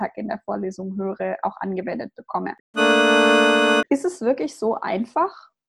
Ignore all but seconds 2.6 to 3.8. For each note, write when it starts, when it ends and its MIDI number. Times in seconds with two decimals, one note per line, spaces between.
2.77 3.80 57
2.77 3.80 58
2.77 3.80 62
2.77 3.80 87
2.77 3.80 90